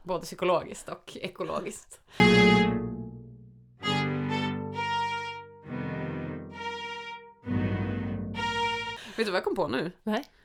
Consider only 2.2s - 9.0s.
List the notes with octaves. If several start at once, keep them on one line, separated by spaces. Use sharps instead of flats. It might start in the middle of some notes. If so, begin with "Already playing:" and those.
Already playing: B1 A#2 F#3 A3 G#4
G2 D3 G3 B3 G#4
A4
A#4
F2 C3 D#3 G3 B3
A#4
A1 G2 D#3 F#3 B3
A#4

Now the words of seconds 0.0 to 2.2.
Både psykologiskt och ekologiskt.